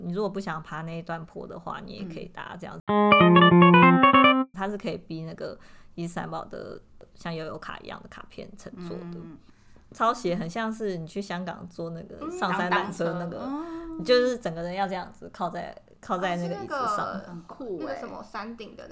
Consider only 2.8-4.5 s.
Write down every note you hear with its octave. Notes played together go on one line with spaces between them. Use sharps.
G#3
D5
F3 D#5
C#5
D5
F3
C#5
B4
C4 C5
C#5
C4 C#5
D5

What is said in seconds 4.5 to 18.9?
它是可以逼那个伊斯坦堡的像悠游卡一样的卡片乘坐的。嗯超斜，很像是你去香港坐那个上山缆车那个，嗯、你就是整个人要这样子靠在靠在那个椅子上，啊、很酷，那个什么山顶的、那个。